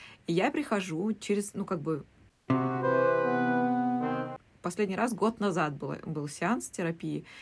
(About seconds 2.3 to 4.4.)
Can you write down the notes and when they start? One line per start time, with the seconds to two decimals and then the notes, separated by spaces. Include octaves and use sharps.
2.50 C3 F#4
2.83 E3 B4 C5
3.21 B3
4.00 D#3 C4